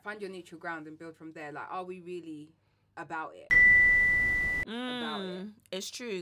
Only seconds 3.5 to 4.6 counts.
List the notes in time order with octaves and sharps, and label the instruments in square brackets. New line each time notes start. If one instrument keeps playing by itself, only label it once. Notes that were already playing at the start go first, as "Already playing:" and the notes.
[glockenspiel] B6